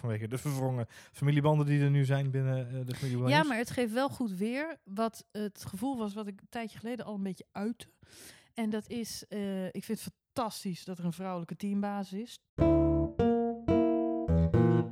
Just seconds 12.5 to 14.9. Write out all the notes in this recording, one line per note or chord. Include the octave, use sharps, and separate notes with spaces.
D2 E4
A#3
A#3 E4
E2
A#2 E3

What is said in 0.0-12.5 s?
vanwege de verwrongen familiebanden die er nu zijn binnen de familie Williams. Ja, maar het geeft wel goed weer wat het gevoel was wat ik een tijdje geleden al een beetje uitte. En dat is, ik vind het fantastisch dat er een vrouwelijke teambaas is.